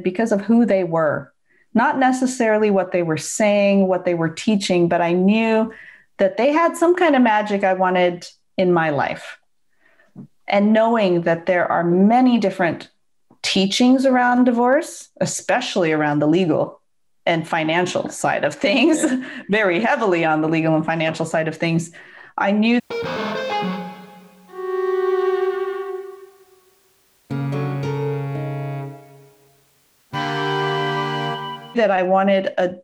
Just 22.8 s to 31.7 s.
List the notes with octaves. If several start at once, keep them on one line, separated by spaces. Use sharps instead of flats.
A#4
E2 C5
G#3 A4
C5
G#4 G#5
F#3
F#4 G4
C#3 A#3
D3 F#3
A4 A#4
D#4
D3 A#3 G4 B5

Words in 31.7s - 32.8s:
that I wanted a